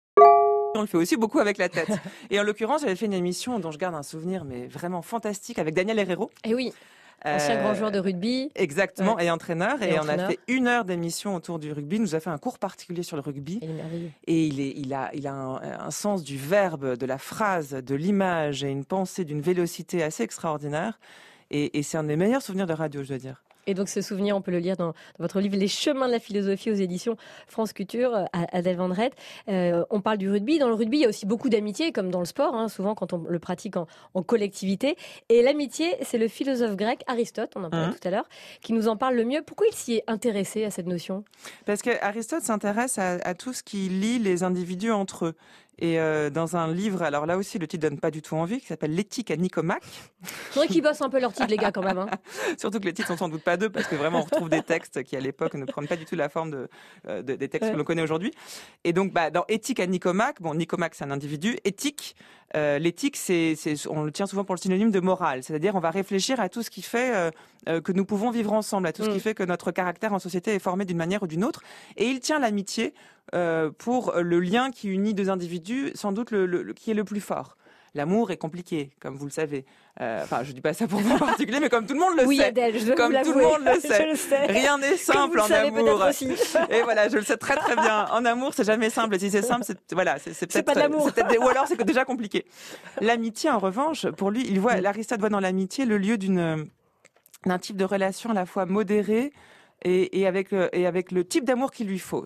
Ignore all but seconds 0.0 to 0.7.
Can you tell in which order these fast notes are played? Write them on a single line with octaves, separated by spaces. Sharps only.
G#4 F5 G#5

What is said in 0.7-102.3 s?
on le fait aussi beaucoup avec la tête. et en l'occurrence, j'avais fait une émission dont je garde un souvenir, mais vraiment fantastique, avec Daniel Herrero. Eh oui, ancien Euh, grand joueur de rugby. Exactement, et entraîneur. Et Et, on a fait une heure d'émission autour du rugby. Il nous a fait un cours particulier sur le rugby. Il est merveilleux. Et il, est, il a, il a un, un sens du verbe, de la phrase, de l'image et une pensée d'une vélocité assez extraordinaire. Et, et c'est un des meilleurs souvenirs de radio, je dois dire. Et donc ce souvenir, on peut le lire dans, dans votre livre Les chemins de la philosophie aux éditions France Culture, euh, à Vendrette. Euh, on parle du rugby. Dans le rugby, il y a aussi beaucoup d'amitié, comme dans le sport, hein, souvent quand on le pratique en, en collectivité. Et l'amitié, c'est le philosophe grec Aristote, on en parlait Mhm. tout à l'heure, qui nous en parle le mieux. Pourquoi il s'y est intéressé à cette notion? Parce que Aristote s'intéresse à, à tout ce qui lie les individus entre eux. Et euh, dans un livre, alors là aussi, le titre donne pas du tout envie, qui s'appelle L'éthique à Nicomaque. Faudrait qu'ils bossent un peu leur titre, les gars, quand même. Hein. Surtout que les titres sont sans doute pas deux, parce que vraiment, on retrouve des textes qui, à l'époque, ne prennent pas du tout la forme de, euh, de- des textes que l'on connaît aujourd'hui. Et donc, bah, dans Éthique à Nicomaque, bon, Nicomaque, c'est un individu. Éthique, euh, l'éthique, c'est, c'est, on le tient souvent pour le synonyme de morale. C'est-à-dire, on va réfléchir à tout ce qui fait euh, euh, que nous pouvons vivre ensemble, à tout ce Mm. qui fait que notre caractère en société est formé d'une manière ou d'une autre. Et il tient l'amitié euh, pour le lien qui unit deux individus, sans doute le, le- le- qui est le plus fort. L'amour est compliqué, comme vous le savez. Euh, Enfin, je dis pas ça pour vous en particulier, mais comme tout le monde le Oui, sait. Adèle, je Comme tout le monde le sait. Je le sais. Rien n'est simple le en amour. aussi. Et voilà, je le sais très très bien. En amour, c'est jamais simple. Si c'est simple, c'est voilà, c'est peut-être des- ou alors c'est déjà compliqué. L'amitié, en revanche, pour lui, il voit l'Aristote voit dans l'amitié le lieu d'une d'un type de relation à la fois modérée et, et avec euh, et avec le type d'amour qu'il lui faut.